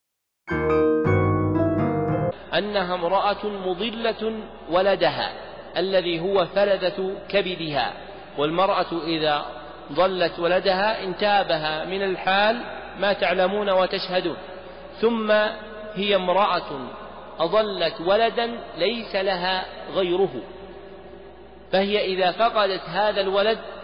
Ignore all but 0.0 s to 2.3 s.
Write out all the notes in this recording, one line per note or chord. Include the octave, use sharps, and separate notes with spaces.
D#2 F4 C6 G6 C#7
D#6 G6 D7 E7
G#1 G2 B3 F#4 C#6 C#7
E4 E5
G1 A#3 F5 D#6
D#1 C5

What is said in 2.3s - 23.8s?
أنها امرأة مضلة ولدها الذي هو فلذة كبدها والمرأة إذا ضلت ولدها انتابها من الحال ما تعلمون وتشهدون. ثم هي امرأة أضلت ولدا ليس لها غيره. فهي إذا فقدت هذا الولد